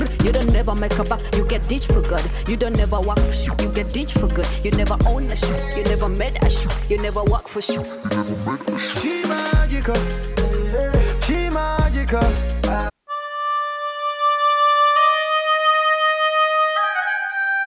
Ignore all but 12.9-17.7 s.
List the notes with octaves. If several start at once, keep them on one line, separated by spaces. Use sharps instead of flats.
D5
D#5
G#5
G5
F#5
G#5
G5
G5